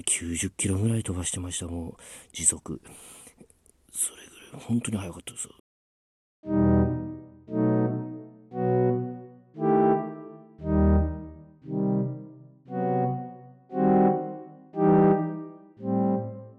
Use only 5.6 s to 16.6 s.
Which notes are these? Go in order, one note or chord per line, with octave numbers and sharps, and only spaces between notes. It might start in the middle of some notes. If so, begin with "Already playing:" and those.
E2 B2 G3 D#4
B2 F#3 A3 D#4
B2 F#3 B3 F#4
D#3 A3 E4 G4
D#2 D#3 G3 D#4
C3 D#3 G3
C3 F#3 B3 F#4
D#3 G3 C4 F#4
E3 G3 D#4 G4
A2 G3 C4